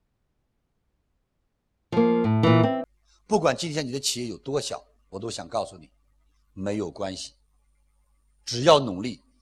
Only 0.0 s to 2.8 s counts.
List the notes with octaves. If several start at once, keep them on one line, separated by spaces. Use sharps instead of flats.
F3 A#3
A2
A#2 E3
C4